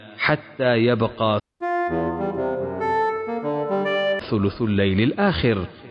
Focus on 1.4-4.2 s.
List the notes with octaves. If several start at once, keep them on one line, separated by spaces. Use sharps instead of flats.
F4
E2
G3
C3
F#2
A4
A#3
D3
G3
D5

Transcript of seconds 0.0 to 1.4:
حتى يبقى